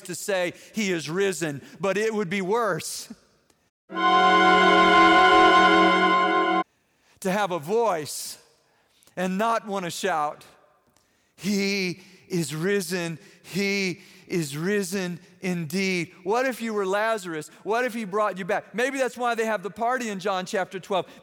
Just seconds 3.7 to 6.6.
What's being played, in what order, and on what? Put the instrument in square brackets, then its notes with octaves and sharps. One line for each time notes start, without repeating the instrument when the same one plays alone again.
[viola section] F#3 E4 G#4 F5 F#5 C6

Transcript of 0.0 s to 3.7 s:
to say, He is risen. But it would be worse